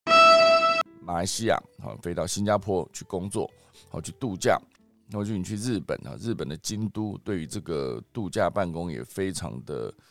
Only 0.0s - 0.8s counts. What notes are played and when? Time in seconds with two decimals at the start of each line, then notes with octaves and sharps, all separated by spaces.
0.09 E5
0.44 E5